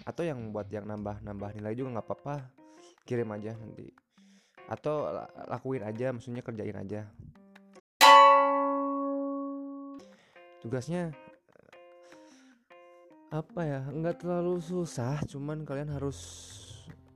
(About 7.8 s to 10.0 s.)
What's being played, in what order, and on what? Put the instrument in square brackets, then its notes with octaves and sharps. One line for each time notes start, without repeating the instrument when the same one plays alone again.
[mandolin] C#4 A5 B5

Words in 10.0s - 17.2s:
tugasnya apa ya? Nggak terlalu susah cuman kalian harus